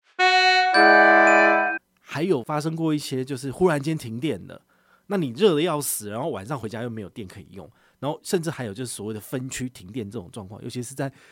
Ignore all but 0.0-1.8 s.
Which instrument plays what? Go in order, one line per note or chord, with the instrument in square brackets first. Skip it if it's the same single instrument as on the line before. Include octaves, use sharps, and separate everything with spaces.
[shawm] F#4 [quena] F#5
[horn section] G#3 E4 [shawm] D5 [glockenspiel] G6
[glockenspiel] D#7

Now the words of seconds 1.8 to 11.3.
还有发生过一些，就是忽然间停电的，那你热得要死，然后晚上回家又没有电可以用。然后甚至还有就是所谓的分区停电这种状况，尤其是在